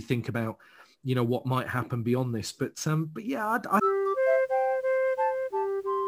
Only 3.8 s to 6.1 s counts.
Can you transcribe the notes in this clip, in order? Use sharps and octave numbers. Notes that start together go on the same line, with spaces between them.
G4 E6
D6
C5
E5
C5 G5
C5
C5 A5
G4 A5
G4 C6